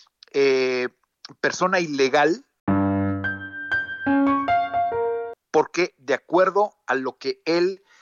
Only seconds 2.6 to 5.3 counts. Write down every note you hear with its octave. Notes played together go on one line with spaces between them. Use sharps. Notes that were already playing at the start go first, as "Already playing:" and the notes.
G2
G6
G6
C#4
C#6
F5
F5
A#4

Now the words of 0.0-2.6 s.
eh, persona ilegal